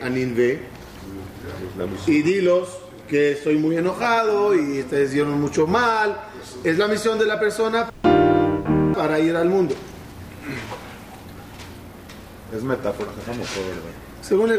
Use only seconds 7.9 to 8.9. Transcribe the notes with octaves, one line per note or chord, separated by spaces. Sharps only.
G2 D#3 G3 F4
D#2 D#3 G3